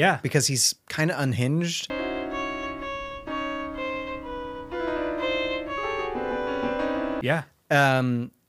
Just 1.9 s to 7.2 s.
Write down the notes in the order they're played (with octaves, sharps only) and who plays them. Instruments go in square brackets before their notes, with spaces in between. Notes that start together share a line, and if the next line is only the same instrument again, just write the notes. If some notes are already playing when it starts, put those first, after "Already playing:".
Already playing: [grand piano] C#4 D#4 [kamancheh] C5
[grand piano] E4 F#4
[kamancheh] C#5
C#5
[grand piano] C#4 D#4 [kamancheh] C#5
[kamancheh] C5
B4
[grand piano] F4 [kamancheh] B4
[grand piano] E4
D#4
D4 E4
[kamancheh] C5
C#5
[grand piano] G#4
G4 A4
F#4 G#4
[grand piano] C4 D4 [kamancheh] B4
[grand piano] C4 D4
C#4
C4 D4
C#4 D#4
D4 E4